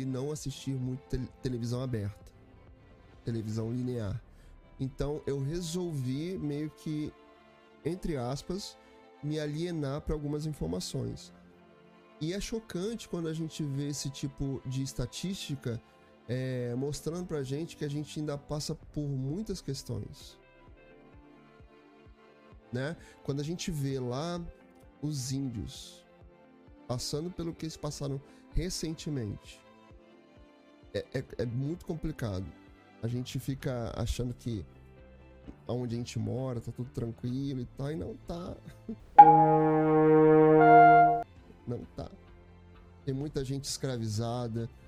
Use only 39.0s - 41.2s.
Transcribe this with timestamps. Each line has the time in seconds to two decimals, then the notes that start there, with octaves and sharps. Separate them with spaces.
39.19 D#3 G#5
40.60 F5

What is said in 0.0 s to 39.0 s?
não assistir muito te- televisão aberta, televisão linear. Então, eu resolvi meio que, entre aspas, me alienar para algumas informações. E é chocante quando a gente vê esse tipo de estatística é, mostrando pra gente que a gente ainda passa por muitas questões. Né? Quando a gente vê lá os índios passando pelo que eles passaram recentemente, é, é- é muito complicado. A gente fica achando que onde a gente mora tá tudo tranquilo e tal, e não tá.